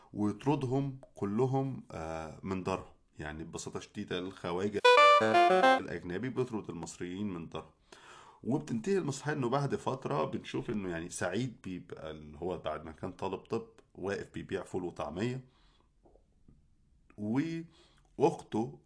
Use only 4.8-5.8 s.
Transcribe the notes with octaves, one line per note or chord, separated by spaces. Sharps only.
B4
D5
A2
F4
F#3
C4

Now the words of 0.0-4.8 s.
ويطردهم كلهم آه، من دارهم. يعني ببساطة شديدة الخواجة